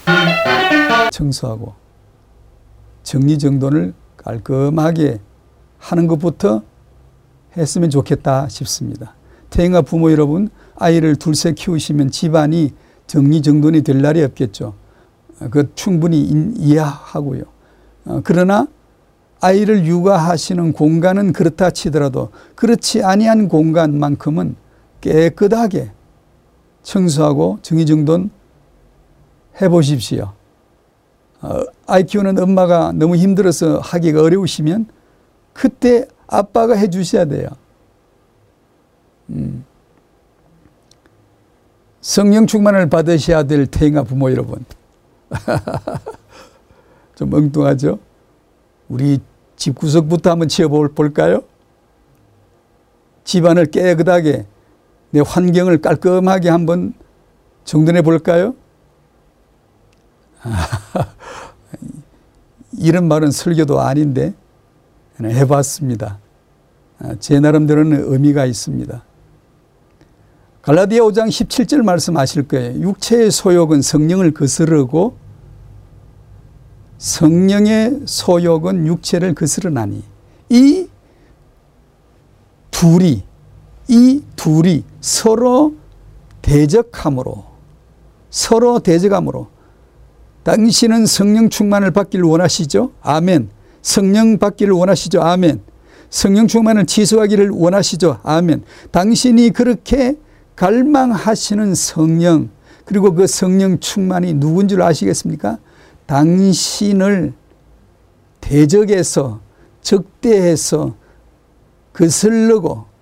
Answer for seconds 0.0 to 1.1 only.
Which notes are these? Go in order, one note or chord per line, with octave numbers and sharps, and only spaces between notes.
E3
E5
A#2
F#4
D4
A3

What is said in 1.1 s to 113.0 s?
청소하고 정리정돈을 깔끔하게 하는 것부터 했으면 좋겠다 싶습니다. 태영아 부모 여러분, 아이를 둘째 키우시면 집안이 정리정돈이 될 날이 없겠죠. 그 충분히 이해하고요. 어, 그러나 아이를 육아하시는 공간은 그렇다 치더라도 그렇지 아니한 공간만큼은 깨끗하게 청소하고 정리정돈 해보십시오. 어, 아이 키우는 엄마가 너무 힘들어서 하기가 어려우시면 그때 아빠가 해 주셔야 돼요. 음. 성령 충만을 받으셔야 될 태영아 부모 여러분. 좀 엉뚱하죠? 우리 집 구석부터 한번 치워볼까요? 집안을 깨끗하게 내 환경을 깔끔하게 한번 정돈해 볼까요? 이런 말은 설교도 아닌데 해봤습니다. 아, 제 나름대로는 의미가 있습니다. 갈라디아 5장 17절 말씀하실 거예요. 육체의 소욕은 성령을 거스르고 성령의 소욕은 육체를 거스르나니 이 둘이 이 둘이 서로 대적함으로 서로 대적함으로 당신은 성령 충만을 받기를 원하시죠? 아멘. 성령 받기를 원하시죠? 아멘. 성령 충만을 지속하기를 원하시죠? 아멘. 당신이 그렇게 갈망하시는 성령 그리고 그 성령 충만이 누군 줄 아시겠습니까? 당신을 대적해서 적대해서 거슬르고